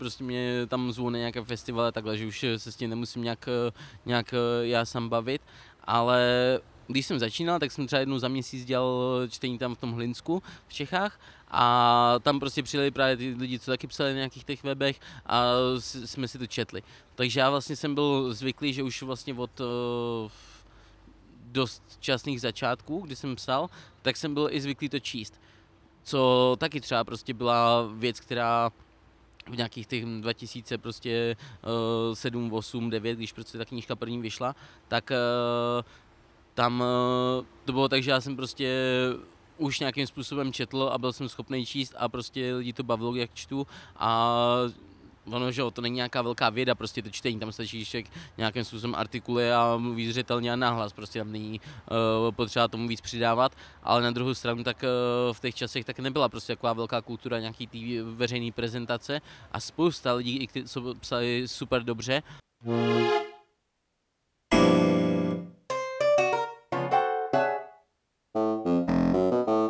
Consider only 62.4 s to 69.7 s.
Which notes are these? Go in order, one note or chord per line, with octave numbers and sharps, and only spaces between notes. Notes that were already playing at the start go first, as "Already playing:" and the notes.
A#2 F4 G#4
G2 B2 F3 A#3 D4 E4
C5
D5
F#4
A#4
C#3 F3 B3 F4 C#5
F#4 A4 C5 F#5 G5
G#4 C#5 E5 F#5 G#5 A5
A2
F2
F1
F#2
B2
A2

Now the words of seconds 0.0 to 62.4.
prostě mě tam zvou na nějaké festivaly a takhle, že už se s tím nemusím nějak, eh, nějak eh, já sám bavit, ale když jsem začínal, tak jsem třeba jednou za měsíc dělal čtení tam v tom Hlinsku v Čechách a tam prostě přijeli právě ty lidi, co taky psali na nějakých těch webech a jsme si to četli. Takže já vlastně jsem byl zvyklý, že už vlastně od eh, dost časných začátků, kdy jsem psal, tak jsem byl i zvyklý to číst. Co taky třeba prostě byla věc, která v nějakých těch 2000 prostě uh, 7, 8, 9, když prostě ta knížka první vyšla, tak uh, tam uh, to bylo tak, že já jsem prostě už nějakým způsobem četl a byl jsem schopný číst a prostě lidi to bavilo, jak čtu. A ono, že jo, to není nějaká velká věda, prostě to čtení, tam stačí, že nějakým způsobem artikuluje a mluví zřetelně a nahlas, prostě tam není uh, potřeba tomu víc přidávat, ale na druhou stranu tak uh, v těch časech tak nebyla prostě taková velká kultura nějaký té veřejné prezentace a spousta lidí, i kteří co psali super dobře,